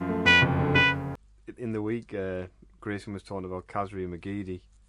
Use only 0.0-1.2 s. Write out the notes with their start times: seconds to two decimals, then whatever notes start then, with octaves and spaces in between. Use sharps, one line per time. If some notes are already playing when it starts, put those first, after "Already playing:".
Already playing: F#2 F3
0.09 A3
0.25 F2 B4
0.42 F#1
0.59 D3
0.75 C#3 B4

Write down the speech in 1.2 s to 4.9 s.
in the week, uh, Grayson was talking about Khazri and McGeady,